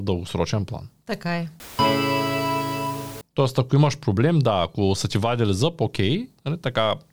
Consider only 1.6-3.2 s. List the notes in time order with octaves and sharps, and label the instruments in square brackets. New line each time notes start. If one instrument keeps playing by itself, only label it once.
[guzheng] A2 [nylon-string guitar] C#3 [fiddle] E4 E5 [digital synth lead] B5